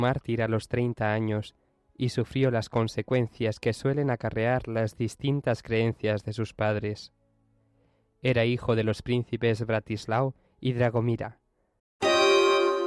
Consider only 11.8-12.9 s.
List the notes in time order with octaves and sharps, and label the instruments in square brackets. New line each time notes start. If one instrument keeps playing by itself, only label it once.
[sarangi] C#4 [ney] F4 [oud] G4 D#5 [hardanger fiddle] G5 D#6